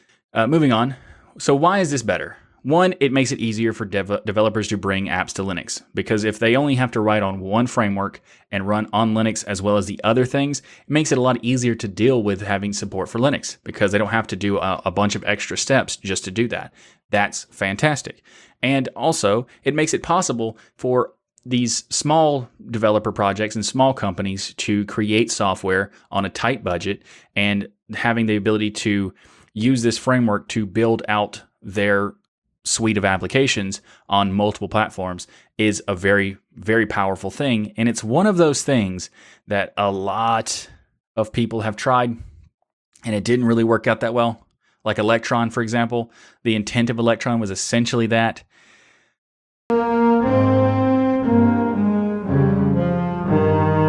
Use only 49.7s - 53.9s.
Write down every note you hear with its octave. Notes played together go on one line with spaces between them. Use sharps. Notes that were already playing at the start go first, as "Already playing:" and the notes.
Already playing: A#3
G#2 C4
G2 A#3
G#3
F2 C#3 G3
F3
G2 D#3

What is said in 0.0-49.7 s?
uh, moving on. So, why is this better? One, it makes it easier for dev- developers to bring apps to Linux because if they only have to write on one framework and run on Linux as well as the other things, it makes it a lot easier to deal with having support for Linux because they don't have to do a, a bunch of extra steps just to do that. That's fantastic. And also, it makes it possible for these small developer projects and small companies to create software on a tight budget and having the ability to use this framework to build out their suite of applications on multiple platforms is a very, very powerful thing. And it's one of those things that a lot of people have tried and it didn't really work out that well. Like Electron, for example, the intent of Electron was essentially that.